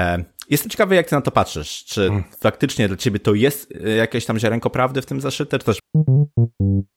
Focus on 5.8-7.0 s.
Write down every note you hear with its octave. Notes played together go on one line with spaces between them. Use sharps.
D#3
C3
D3
A#2
G2